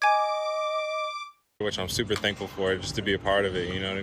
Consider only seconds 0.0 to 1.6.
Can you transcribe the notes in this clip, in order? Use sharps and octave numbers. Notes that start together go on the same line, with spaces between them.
D#5 G#5 D6 G#6